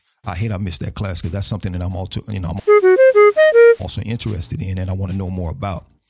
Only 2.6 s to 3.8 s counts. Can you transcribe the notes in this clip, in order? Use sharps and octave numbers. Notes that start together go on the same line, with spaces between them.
G#4
F#4
C5
G#4
D#5
A#4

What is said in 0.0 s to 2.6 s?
I hate I missed that class because that's something that I'm also, you know, I'm